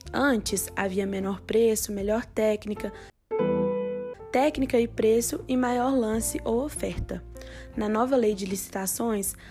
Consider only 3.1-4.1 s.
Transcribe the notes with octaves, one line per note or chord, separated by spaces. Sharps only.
A4
E2 E3 G3 B4